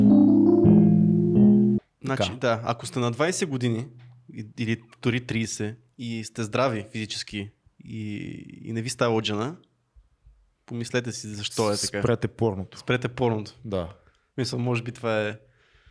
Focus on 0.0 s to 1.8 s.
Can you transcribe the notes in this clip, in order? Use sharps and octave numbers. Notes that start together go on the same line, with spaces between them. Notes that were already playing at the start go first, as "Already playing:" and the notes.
Already playing: A2 G#3 C4
D4
E4
F4
A2 E3 G#3
B2 G#3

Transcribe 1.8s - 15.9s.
Значи, така. да, ако сте на 20 години или дори 30 и сте здрави физически и, и не ви става от жена, помислете си защо е така. Спрете порното. Спрете порното. Да. Мисля, може би това е...